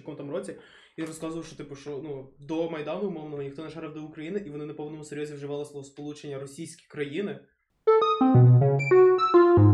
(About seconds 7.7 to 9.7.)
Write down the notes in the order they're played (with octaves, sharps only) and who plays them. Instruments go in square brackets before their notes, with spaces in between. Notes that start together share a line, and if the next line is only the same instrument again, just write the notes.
[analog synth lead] A4
D#6
C4
B2
C#3
D7
F#4
E6
F4
G#2